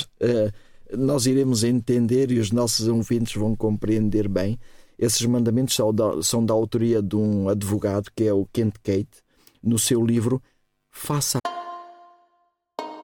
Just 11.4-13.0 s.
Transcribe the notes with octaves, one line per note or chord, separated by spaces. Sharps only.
F4
D#4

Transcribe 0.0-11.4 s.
uh, nós iremos entender e os nossos ouvintes vão compreender bem esses mandamentos são da, são da autoria de um advogado que é o Kent Kate, no seu livro Faça